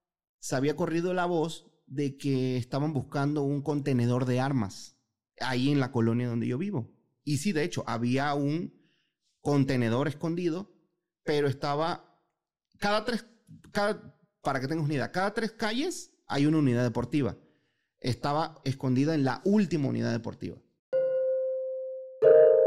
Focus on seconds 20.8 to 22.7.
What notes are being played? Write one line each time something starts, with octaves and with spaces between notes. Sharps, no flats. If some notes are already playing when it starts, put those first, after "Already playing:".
C5
A4 A#4 C5 D#5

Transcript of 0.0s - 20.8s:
se había corrido la voz de que estaban buscando un contenedor de armas ahí en la colonia donde yo vivo. Y sí, de hecho, había un contenedor escondido, pero estaba cada tres, cada, para que tengas una idea, cada tres calles hay una unidad deportiva. Estaba escondida en la última unidad deportiva.